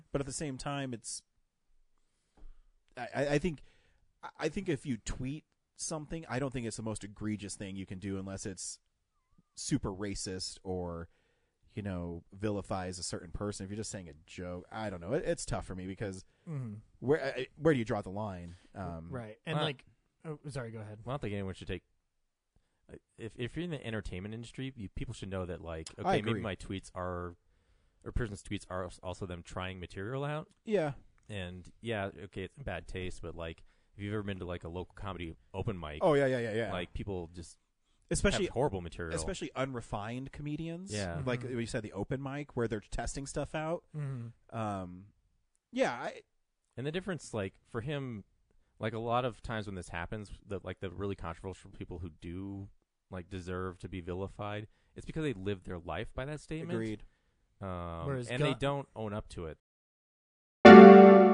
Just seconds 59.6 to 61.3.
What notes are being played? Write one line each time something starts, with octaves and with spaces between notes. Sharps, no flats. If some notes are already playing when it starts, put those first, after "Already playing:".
G3 A3 F#4 D5 F5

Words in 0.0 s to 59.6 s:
but at the same time, it's. I, I I think, I- I think if you tweet something, I don't think it's the most egregious thing you can do unless it's super racist or, you know, vilifies a certain person. If you're just saying a joke, I don't know. It, it's tough for me because where I- where do you draw the line? Um, Mm-hmm. right, and Uh, like, oh, sorry, go ahead. Well, I don't think anyone should take. uh, If if you're in the entertainment industry, you, people should know that like I okay, agree. maybe my tweets are, or person's tweets are also them trying material out, Yeah. and yeah, okay, it's bad taste, but like if you've ever been to like a local comedy open mic, Oh yeah, yeah, yeah, yeah. like people just especially have horrible material, especially unrefined comedians. Yeah. like you said, the open mic where they're testing stuff out. Um, yeah, I, And the difference, like for him, like a lot of times when this happens, the like the really controversial people who do like deserve to be vilified, it's because they lived their life by that statement. agreed. Um, Whereas and Gun- they don't own up to it.